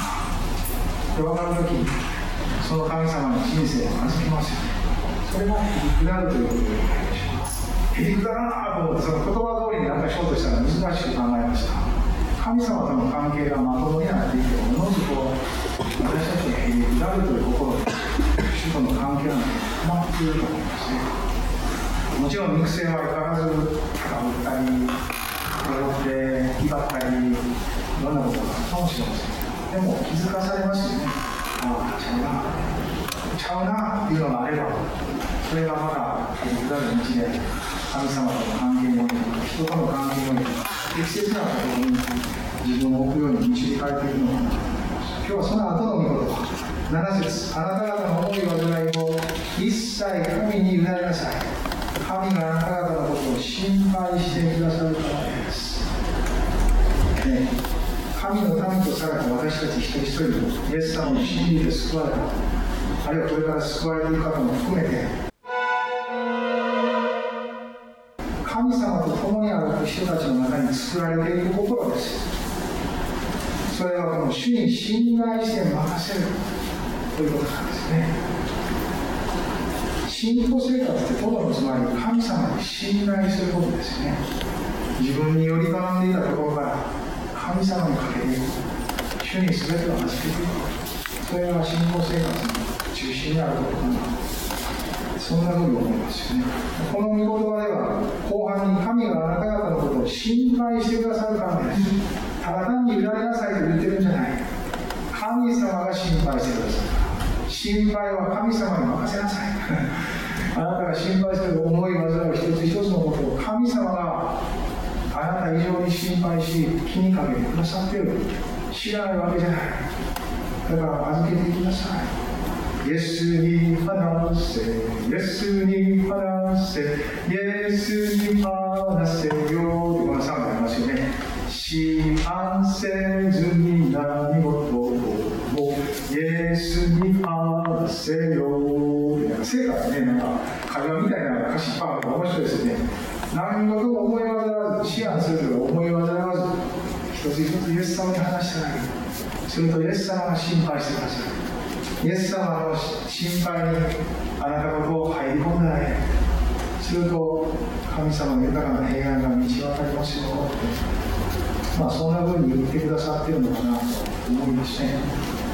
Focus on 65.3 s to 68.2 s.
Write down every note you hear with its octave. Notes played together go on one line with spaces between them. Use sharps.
B4 F#5 A5
A#3 B4 C5 D#5 F5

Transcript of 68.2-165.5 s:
神様と共にある人たちの中に作られている心です。それはこの主に信頼して任せるということなんですね。信仰生活ってとのつまり神様に信頼することですね。自分により頼んでいたところから神様にかけて主に全てを預けていく。それが信仰生活の中心にあることかなそんなふうに思いますよね。この御言葉では後半に神があなた方のことを心配してくださるからです。ただ単に委ねなさいと言ってるんじゃない。神様が心配してくださる心配は神様に任せなさい。あなたが心配する思い煩う一つ一つのことを神様があなた以上に心配し気にかけてくださっている知らないわけじゃない。だから預けていきなさい。イエスに話せイエスに話せイエスに話せよこのサウンドありますよね思案せずに何事をも。イエスに話せよ生活ねなんか会話みたいな歌詞パーが面白いですね。何事も思い煩わず、思案するけど思い煩わず、一つ一つイエス様に話してあげる。するとイエス様が心配してくださる。イエス様の心配にあなたがこう入り込んだらすると神様の豊かな平安が道渡りますよって。まあそんな風に言ってくださってるのかなと思いますね。